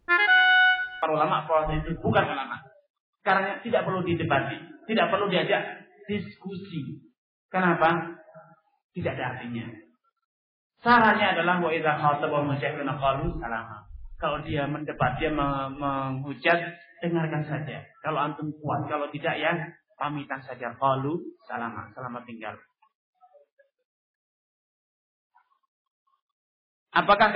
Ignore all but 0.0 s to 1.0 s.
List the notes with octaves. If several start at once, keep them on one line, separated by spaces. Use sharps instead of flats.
F4
G#4
F#5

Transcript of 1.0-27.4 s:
para ulama bahwa itu bukan ulama. Karena tidak perlu didebati, tidak perlu diajak diskusi. Kenapa? Tidak ada artinya. Caranya adalah wa idza khatabahum musyrikuna qalu salama. Kalau dia mendebat, dia menghujat, dengarkan saja. Kalau antum kuat, kalau tidak ya pamitan saja. Qalu salama, selamat tinggal. Apakah